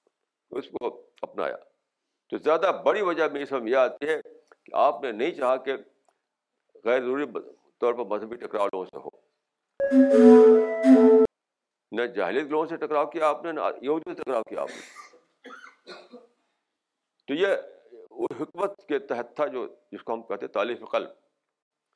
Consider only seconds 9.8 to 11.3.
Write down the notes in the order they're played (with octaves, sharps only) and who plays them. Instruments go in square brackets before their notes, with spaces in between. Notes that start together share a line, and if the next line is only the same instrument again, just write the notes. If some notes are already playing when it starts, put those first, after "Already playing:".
Already playing: [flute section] C#5
[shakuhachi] C4
[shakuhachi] B3 [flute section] A4
[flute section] E5
[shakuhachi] C4
[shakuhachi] B3 [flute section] A4